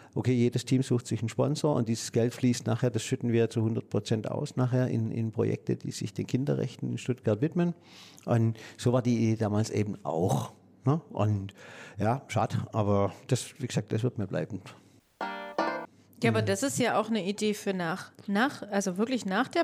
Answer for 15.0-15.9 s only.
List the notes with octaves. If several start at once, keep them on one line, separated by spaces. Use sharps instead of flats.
G3 A#3 D4
E3 A#3 D4 D5
C5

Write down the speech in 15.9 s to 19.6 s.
Ja, aber das ist ja auch eine Idee für nach, nach, also wirklich nach der